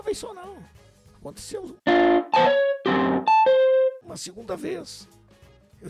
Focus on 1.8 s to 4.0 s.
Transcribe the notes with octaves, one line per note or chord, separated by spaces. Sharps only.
D4 F4
B3 C5 G#5 A5
C#5
F#2 F#3 C4 G4
A5
C5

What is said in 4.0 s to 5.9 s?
uma segunda vez. Eu